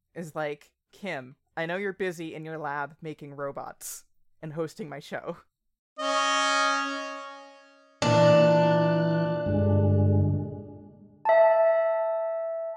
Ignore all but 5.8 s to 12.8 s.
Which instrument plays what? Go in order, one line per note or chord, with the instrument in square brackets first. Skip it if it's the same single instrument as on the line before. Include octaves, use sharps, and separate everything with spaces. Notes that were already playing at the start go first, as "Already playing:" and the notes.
[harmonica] C#4 D#5
[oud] A#2 [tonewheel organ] E3 F#6 [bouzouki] D4
[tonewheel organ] G2 D3 G#3
[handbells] E5 A5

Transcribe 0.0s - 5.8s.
is like, Kim, I know you're busy in your lab making robots and hosting my show.